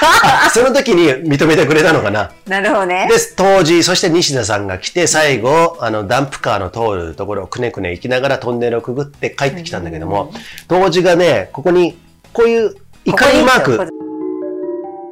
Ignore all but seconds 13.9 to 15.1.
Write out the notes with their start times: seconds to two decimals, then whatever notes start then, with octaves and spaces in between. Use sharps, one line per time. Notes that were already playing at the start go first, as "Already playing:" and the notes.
Already playing: D#4 F#4 A4
14.00 D#4
14.21 F#4
14.42 D5
14.63 F4
14.84 G5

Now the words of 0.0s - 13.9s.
その時に認めてくれたのかな。なるほどね。で、当時、そして西田さんが来て、最後、あの、ダンプカーの通るところをくねくね行きながらトンネルをくぐって帰ってきたんだけども、当時がね、ここに、こういう怒りマーク、